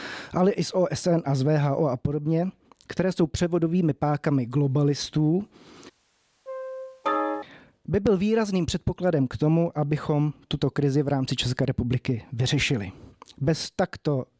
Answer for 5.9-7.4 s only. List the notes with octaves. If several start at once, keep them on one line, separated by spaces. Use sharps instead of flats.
C5
D#4 G#4 C#5 A5 D#6 E6 A6